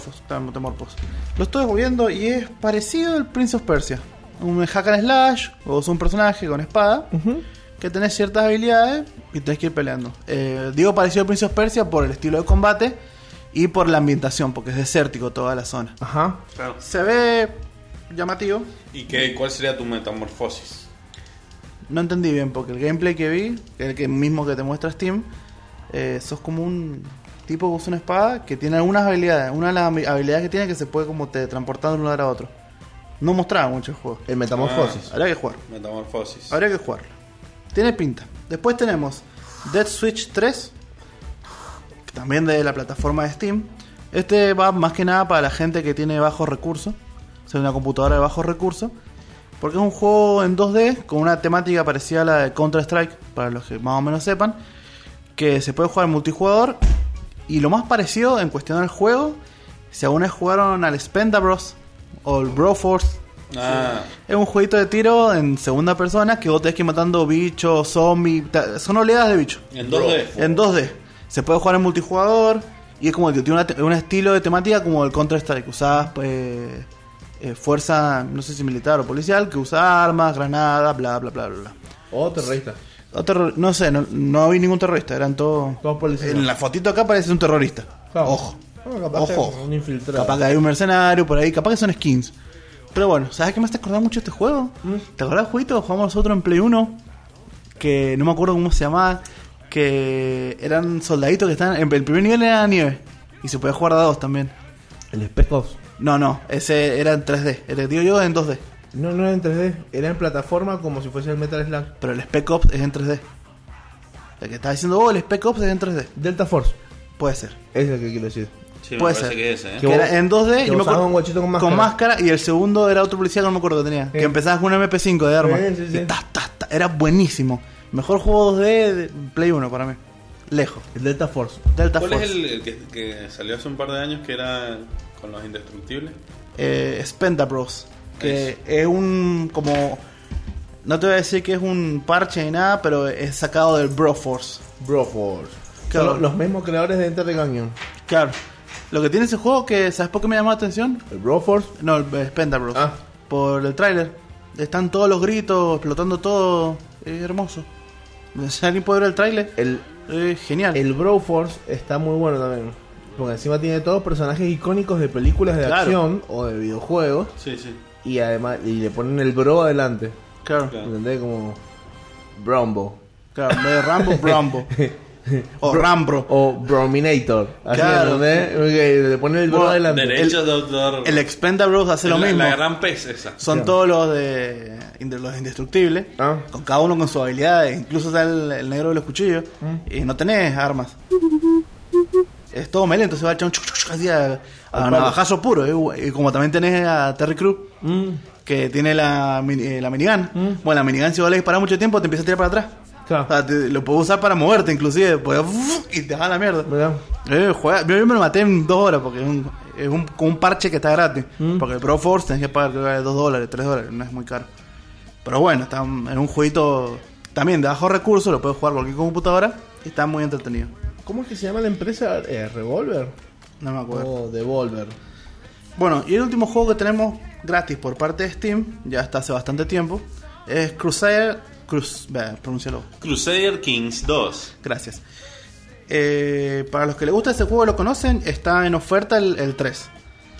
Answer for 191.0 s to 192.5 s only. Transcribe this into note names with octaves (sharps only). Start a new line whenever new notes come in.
F#4
E4
D#4
E4
F4
F#4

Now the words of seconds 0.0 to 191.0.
Metamorphos. Lo estoy viendo y es parecido al Prince of Persia. Un hack and slash, o es un personaje con espada, que tenés ciertas habilidades y tenés que ir peleando. Eh, digo parecido al Prince of Persia por el estilo de combate y por la ambientación, porque es desértico toda la zona. Ajá. Claro. Se ve llamativo. ¿Y qué, cuál sería tu metamorfosis? No entendí bien, porque el gameplay que vi, el que mismo que te muestra Steam, eh, sos como un tipo que usa una espada que tiene algunas habilidades. Una de las habi- habilidades que tiene es que se puede como te transportar de un lugar a otro. No mostraba mucho el juego. El metamorfosis. Habría que jugar. Metamorfosis. Habría que jugarlo. Tiene pinta. Después tenemos Dead Switch 3, que también de la plataforma de Steam. Este va más que nada para la gente que tiene bajos recursos, o sea, una computadora de bajos recursos, porque es un juego en 2D con una temática parecida a la de Counter Strike, para los que más o menos sepan, que se puede jugar multijugador y lo más parecido en cuestión al juego, si alguna vez jugaron al Spendabros o el Broforce, Ah, es un jueguito de tiro en segunda persona que vos tenés que ir matando bichos, zombies. Son oleadas de bichos. en 2D. En 2D. Se puede jugar en multijugador. Y es como que tiene una un estilo de temática como el Counter Strike. Usás pues, eh, fuerza, no sé si militar o policial, que usa armas, granadas, bla, bla, bla, bla. bla. O terrorista. O terror- no sé, no, no vi ningún terrorista. Eran todos. Todos policías. En la fotito acá parece un terrorista. Claro. Ojo. Capaz que Ojo. Un infiltrado. Capaz que hay un mercenario por ahí, capaz que son skins. Pero bueno, ¿sabes qué me hace acordar mucho este juego? Mm. ¿Te acordás del jueguito que jugamos nosotros en Play 1? Que no me acuerdo cómo se llamaba. Que eran soldaditos que estaban. En el primer nivel era nieve. Y se podía jugar de a dos también. El Spec Ops. No, no, ese era en 3D. El digo yo en 2D. No, no era en 3D. Era en plataforma como si fuese el Metal Slug. Pero el Spec Ops es en 3D. El que estaba diciendo, oh, el Spec Ops es en 3D. Delta Force. Puede ser. Ese es el que quiero decir. Sí, Puede ser. que ese, ¿eh? Que Que vos- era en 2D que y me acuerdo- un guachito con máscara. con máscara y el segundo era otro policía que no me acuerdo que tenía. Sí. Que empezabas con un MP5 de arma. Sí, sí, sí. Y ta, ta, ta, era buenísimo. Mejor juego 2D de Play 1 para mí. Lejos. El Delta Force. Delta ¿Cuál Force. es el, el que, que salió hace un par de años que era con los indestructibles? Eh, Spenda Bros. Que es un como... No te voy a decir que es un parche ni nada, pero es sacado del Broforce. Broforce. Claro. Son los mismos creadores de Enter the Gungeon. Claro. Lo que tiene ese juego que... ¿Sabes por qué me llamó la atención? El Broforce. No, el eh, Spenda Bros. Ah. Por el tráiler. Están todos los gritos, explotando todo. Es hermoso. Si alguien puede ver el tráiler, El, es genial. el Broforce está muy bueno también. Porque encima tiene todos personajes icónicos de películas de Claro. acción o de videojuegos. Sí, sí. Y además y le ponen el bro adelante. Claro, Claro. ¿Entendés? Como Brombo. claro. En vez de Rambo, Brambo. O Rambro. O Brominator. Así, Claro. Porque le ponen el bro Bueno, adelante. Derechos de autor. El Expenda Bros hace lo la, mismo. La gran pez esa. Son Claro. todos los de los indestructibles. Ah. Con cada uno con sus habilidades. Incluso está el, el negro de los cuchillos. Mm. Y no tenés armas.